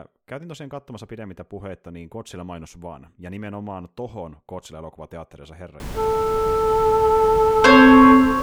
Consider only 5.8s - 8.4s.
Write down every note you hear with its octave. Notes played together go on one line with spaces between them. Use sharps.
A4
C4 C5 C#5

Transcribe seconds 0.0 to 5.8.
käytin tosiaan katsomassa pidemmittä puhetta, niin Godzilla mainos vaan, ja nimenomaan tohon Godzilla elokuvateatterissa herra